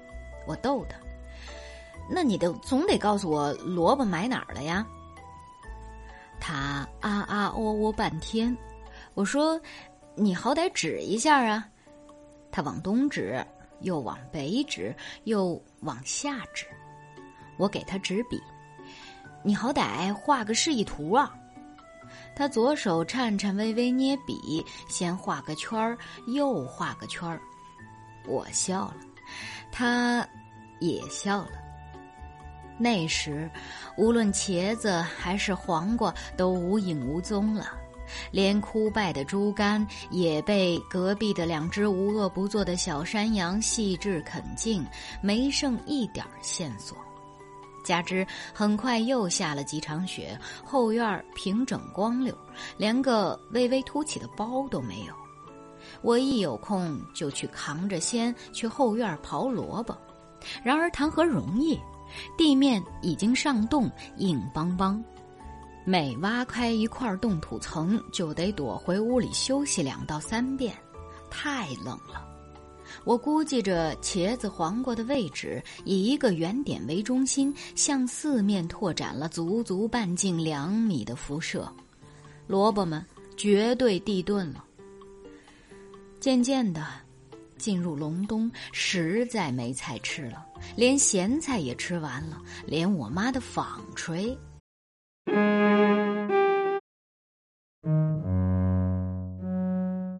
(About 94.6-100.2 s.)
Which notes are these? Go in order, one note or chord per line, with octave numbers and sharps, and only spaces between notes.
G#3 G#4
G4
D#3
F#2
F#3